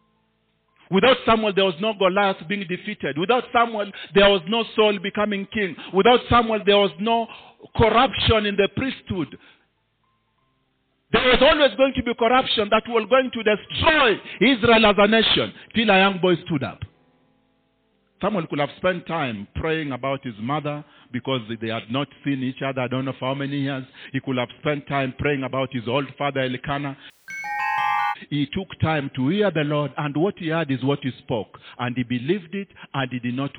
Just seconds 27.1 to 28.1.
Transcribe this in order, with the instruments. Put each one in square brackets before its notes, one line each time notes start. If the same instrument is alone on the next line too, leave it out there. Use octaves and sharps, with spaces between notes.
[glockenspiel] G6 C#7
G#5 A#6
A5 C6 G#6 E7
G#5 A#5 D6 C7 G7
C#6 F#6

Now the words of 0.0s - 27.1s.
Without Samuel, there was no Goliath being defeated. Without Samuel, there was no Saul becoming king. Without Samuel, there was no corruption in the priesthood. There was always going to be corruption that was going to destroy Israel as a nation till a young boy stood up. Samuel could have spent time praying about his mother because they had not seen each other, I don't know for how many years. He could have spent time praying about his old father Elkanah.